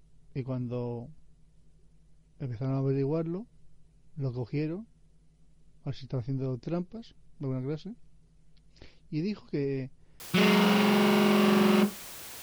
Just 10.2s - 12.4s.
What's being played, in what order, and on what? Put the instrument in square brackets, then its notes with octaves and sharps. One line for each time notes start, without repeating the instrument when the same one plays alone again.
[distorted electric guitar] F#3 G#3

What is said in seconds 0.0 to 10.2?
Y cuando empezaron a averiguarlo, lo cogieron, a ver si estaba haciendo trampas de alguna clase, y dijo que